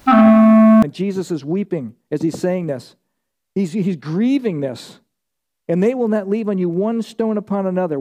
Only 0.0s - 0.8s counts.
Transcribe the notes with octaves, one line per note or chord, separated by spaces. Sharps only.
C4
A3